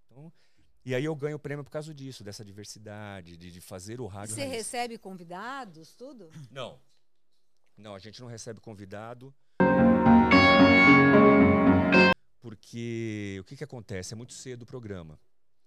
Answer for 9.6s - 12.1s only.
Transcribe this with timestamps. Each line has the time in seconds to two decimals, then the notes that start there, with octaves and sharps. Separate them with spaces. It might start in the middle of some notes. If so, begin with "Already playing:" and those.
Already playing: D#2 C#3 F#3 C5
9.78 D#2
10.06 D#2
10.32 F#2 C#5
10.59 F#2
10.86 C#3
11.13 G#3
11.40 F#2
11.67 F#2
11.94 F#3 C5